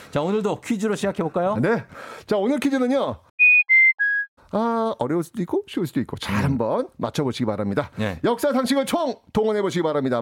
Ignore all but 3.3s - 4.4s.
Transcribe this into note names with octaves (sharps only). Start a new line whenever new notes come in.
D#7
C7
G#6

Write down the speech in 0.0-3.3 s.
자, 오늘도 퀴즈로 시작해 볼까요? 네. 자, 오늘 퀴즈는요.